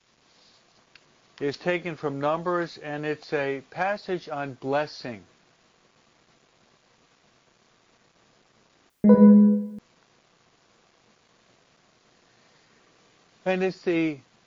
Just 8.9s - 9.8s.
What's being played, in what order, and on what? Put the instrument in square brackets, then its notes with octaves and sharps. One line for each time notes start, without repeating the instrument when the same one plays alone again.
[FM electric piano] G#3
B4
G#3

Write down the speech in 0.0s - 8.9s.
is taken from Numbers and it's a passage on blessing.